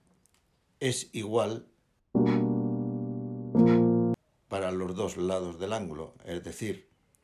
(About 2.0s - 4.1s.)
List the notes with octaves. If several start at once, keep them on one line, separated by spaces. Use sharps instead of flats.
B2 G3 A#3 D4 F#4
A#2 F3 A#3